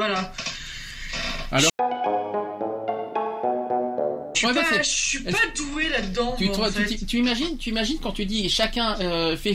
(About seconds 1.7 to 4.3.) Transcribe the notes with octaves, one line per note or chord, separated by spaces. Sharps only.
B3 G#5
F#5
G#2 G#5
G#3
A2
A3 F5
A3 G#5
B2
B2
D2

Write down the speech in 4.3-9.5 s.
je suis pas, je suis pas doué là-dedans. Tu, imagines, tu imagines quand tu dis chacun euh, fait